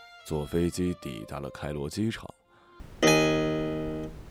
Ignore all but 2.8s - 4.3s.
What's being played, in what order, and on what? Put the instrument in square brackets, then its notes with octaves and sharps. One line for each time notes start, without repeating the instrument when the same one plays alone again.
[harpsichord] D#2 G#5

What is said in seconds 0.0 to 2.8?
坐飞机抵达了开罗机场。